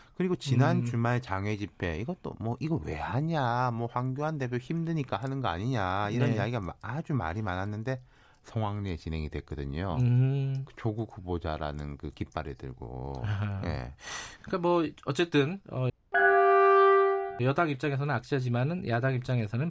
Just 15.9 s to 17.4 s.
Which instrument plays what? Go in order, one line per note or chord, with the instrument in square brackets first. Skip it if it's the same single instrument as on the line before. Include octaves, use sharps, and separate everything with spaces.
[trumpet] G4 [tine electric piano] F5 F#6 G#6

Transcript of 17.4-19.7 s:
여당 입장에서는 악재지만은 야당 입장에서는